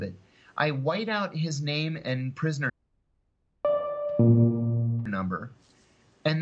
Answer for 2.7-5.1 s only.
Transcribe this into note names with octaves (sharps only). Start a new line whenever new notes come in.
D5
A#2